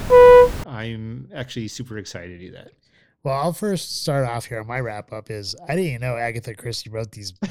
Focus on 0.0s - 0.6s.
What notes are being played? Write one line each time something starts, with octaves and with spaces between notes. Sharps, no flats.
B4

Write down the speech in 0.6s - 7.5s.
I'm actually super excited to do that. well, I'll first start off here. My wrap up is I didn't even know Agatha Christie wrote these